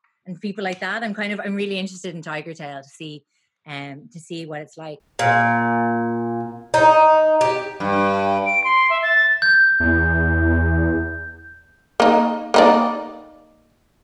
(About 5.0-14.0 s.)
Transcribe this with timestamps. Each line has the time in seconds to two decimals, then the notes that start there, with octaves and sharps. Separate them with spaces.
5.19 A#2
6.74 D#4
7.41 G4
7.80 G2
8.46 D7
8.64 C6
8.90 E5
9.03 A6
9.42 G6
9.80 E2
12.00 A#3 D#4
12.54 A#3 D#4 D5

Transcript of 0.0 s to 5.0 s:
and people like that. I'm kind of I'm really interested in Tiger Tail to see um to see what it's like.